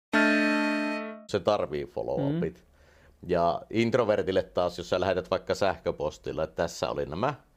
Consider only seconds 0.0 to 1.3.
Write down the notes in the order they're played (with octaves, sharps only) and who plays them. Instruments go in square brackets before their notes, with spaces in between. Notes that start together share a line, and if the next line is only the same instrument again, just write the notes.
[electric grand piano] A3 E5 F6 [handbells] D4 G6 A6 [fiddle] D#5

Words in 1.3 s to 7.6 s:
Se tarvii follow-upit. Mm. Ja introvertille taas, jos sä lähetät vaikka sähköpostilla, että tässä oli nämä.